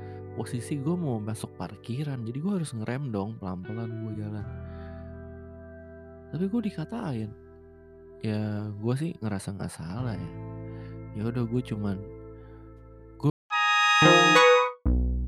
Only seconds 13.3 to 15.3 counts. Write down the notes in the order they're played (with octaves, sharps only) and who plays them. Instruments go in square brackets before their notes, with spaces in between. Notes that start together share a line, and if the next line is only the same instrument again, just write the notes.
[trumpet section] G#5 A#5 D#6
[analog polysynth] D#3 F3
B4 C#6
B1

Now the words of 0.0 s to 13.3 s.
posisi gue mau masuk parkiran jadi gue harus ngerem dong pelan-pelan gue jalan. Tapi gue dikatain ya gue sih ngerasa nggak salah ya. Ya udah gue cuman gue